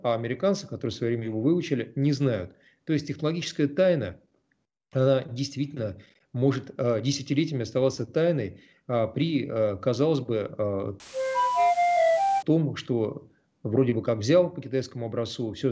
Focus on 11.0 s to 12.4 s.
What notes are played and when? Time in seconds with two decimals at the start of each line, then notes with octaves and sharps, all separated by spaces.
11.13 C5
11.34 B5
11.55 F5
11.75 F5
11.94 E5
12.16 G5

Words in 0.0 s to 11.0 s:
а американцы, которые в свое время его выучили, не знают. То есть технологическая тайна, она действительно может десятилетиями оставаться тайной при, казалось бы,